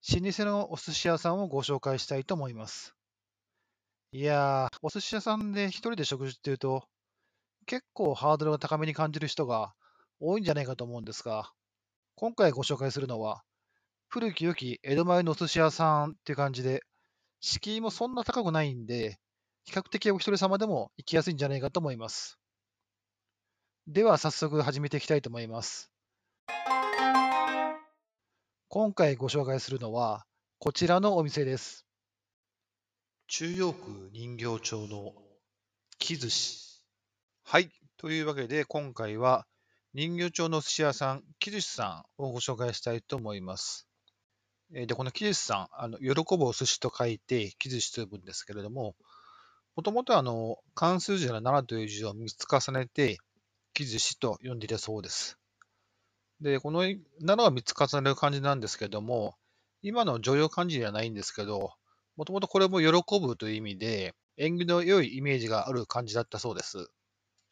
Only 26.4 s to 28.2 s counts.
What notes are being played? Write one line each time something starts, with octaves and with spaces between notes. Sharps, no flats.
F4 G#5
C4 C6
G#4
A#5
C4
C4 C6
D#4
C4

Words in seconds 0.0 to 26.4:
老舗のお寿司屋さんをご紹介したいと思います。いやー、お寿司屋さんで一人で食事っていうと、結構ハードルが高めに感じる人が多いんじゃないかと思うんですが、今回ご紹介するのは、古き良き江戸前のお寿司屋さんっていう感じで、敷居もそんな高くないんで、比較的お一人様でも行きやすいんじゃないかと思います。では早速始めていきたいと思います。